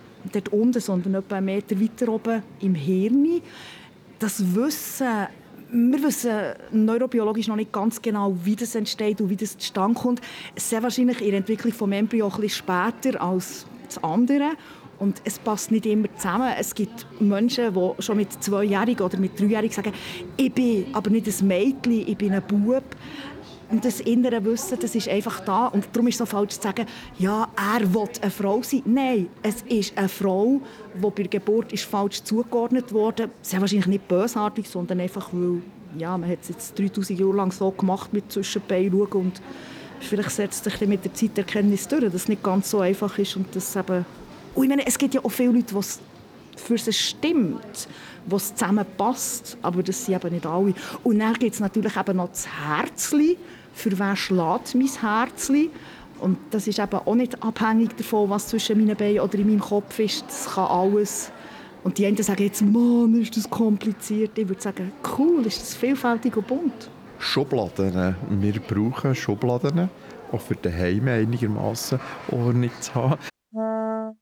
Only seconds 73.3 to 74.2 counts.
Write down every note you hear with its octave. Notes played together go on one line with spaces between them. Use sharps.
A3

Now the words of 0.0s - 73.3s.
dort unten, sondern etwa einen Meter weiter oben im Hirn. Das Wissen, wir wissen neurobiologisch noch nicht ganz genau, wie das entsteht und wie das zustande kommt. Sehr wahrscheinlich in der Entwicklung des Embryo ein später als das andere. Und es passt nicht immer zusammen. Es gibt Menschen, die schon mit Zweijährigen oder mit Dreijährigen sagen, ich bin aber nicht ein Mädchen, ich bin ein Bub. Und das innere Wissen, das ist einfach da. Und darum ist es so falsch zu sagen, ja, er will eine Frau sein. Nein, es ist eine Frau, die bei der Geburt ist falsch zugeordnet wurde. Sehr wahrscheinlich nicht bösartig, sondern einfach, weil ja, man hat es jetzt 3000 Jahre lang so gemacht mit Zwischenbein schauen und vielleicht setzt sich mit der Zeit Erkenntnis durch, dass es nicht ganz so einfach ist und dass eben und ich meine, es gibt ja auch viele Leute, die für sie stimmt, wo es zusammenpasst, aber das sind eben nicht alle. Und dann gibt es natürlich eben noch das Herzli, für wen schlägt mein Herzli. Und das ist eben auch nicht abhängig davon, was zwischen meinen Beinen oder in meinem Kopf ist. Das kann alles. Und die einen sagen jetzt, Mann, ist das kompliziert. Ich würde sagen, cool, ist das vielfältig und bunt. Schubladen. Wir brauchen Schubladen auch für daheim einigermaßen Ordnung zu haben.